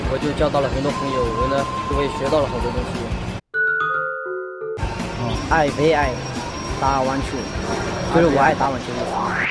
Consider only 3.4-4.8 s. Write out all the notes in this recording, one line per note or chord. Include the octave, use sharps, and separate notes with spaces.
A4 F#6
F6
D#6
C5 F6
F#4
A4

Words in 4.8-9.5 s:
哦，爱为爱打网球，就是我爱打网球。